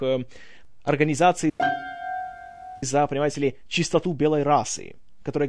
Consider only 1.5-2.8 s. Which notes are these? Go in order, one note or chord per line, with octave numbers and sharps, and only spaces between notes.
F5 F#5 G6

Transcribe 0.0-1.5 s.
э, организаций